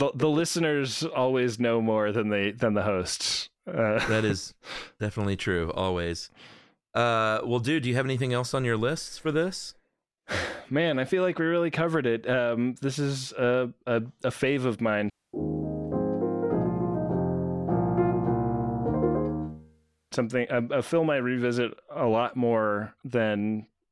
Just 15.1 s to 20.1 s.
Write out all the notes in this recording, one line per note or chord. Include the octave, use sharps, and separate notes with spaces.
D#2 D#3 G#3 C4 F4
D#4 G#4
G#2 F3 C4 G#4 C5
F4 A#4
A#4
C2 A#2 F3 G#3 D#4 G#4
F4
F4
D#4
F2 C3 F3 D#4
C2 A#2 F3 A#3
F4
F4
C2 A#2 A#3
D#2 D#3 A#3 A#4
C5
F4 A#4
G#4 C5